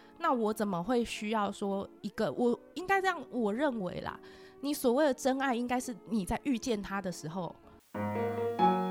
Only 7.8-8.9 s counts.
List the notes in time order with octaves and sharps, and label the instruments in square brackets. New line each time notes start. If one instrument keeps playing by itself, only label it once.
[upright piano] G#2
A#3
A#3
F#3 G#5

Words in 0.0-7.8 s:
那我怎么会需要说一个？我应该这样，我认为啦，你所谓的真爱应该是你在遇见他的时候，